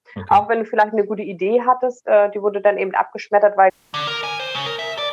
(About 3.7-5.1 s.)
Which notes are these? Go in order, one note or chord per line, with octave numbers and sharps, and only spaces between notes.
D3
A#4
G#5
C5
C#3
A#4
E5
D5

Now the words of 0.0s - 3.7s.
Okay. Auch wenn du vielleicht eine gute Idee hattest, äh, die wurde dann eben abgeschmettert, weil